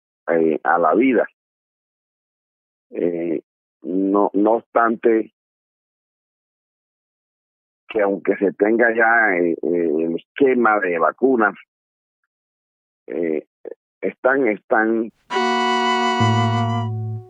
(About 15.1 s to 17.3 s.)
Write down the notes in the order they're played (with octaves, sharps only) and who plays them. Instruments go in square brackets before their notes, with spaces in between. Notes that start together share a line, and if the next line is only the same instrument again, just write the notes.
[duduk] A#3 [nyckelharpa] F#4 [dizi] B5
[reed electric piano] A2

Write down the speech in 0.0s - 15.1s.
eh, a la vida. Eh, no, no obstante, que aunque se tenga ya eh, el esquema de vacunas, eh, están, están